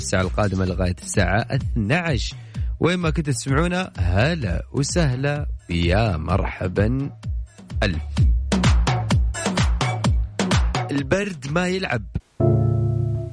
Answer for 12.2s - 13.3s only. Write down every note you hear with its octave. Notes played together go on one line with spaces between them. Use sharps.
D#2 A2 C#3 F4 E5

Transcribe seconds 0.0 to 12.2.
الساعة القادمة لغاية الساعة 12 وين ما كنتوا تسمعونا هلا وسهلا. يا مرحبا. ألف. البرد ما يلعب.